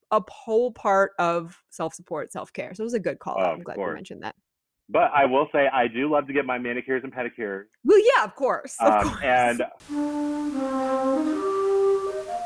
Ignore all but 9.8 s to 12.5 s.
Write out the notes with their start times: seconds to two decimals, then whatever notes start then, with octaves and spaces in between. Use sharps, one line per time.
9.89 D4
10.52 C4
11.14 D#4
11.25 D#4
11.34 G4
12.08 D#5
12.28 F5